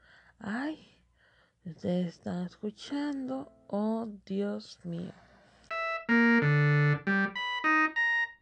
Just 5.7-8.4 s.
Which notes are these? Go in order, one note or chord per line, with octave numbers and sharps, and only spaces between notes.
E5
A#3
D3
G3
B5
D#4
A#5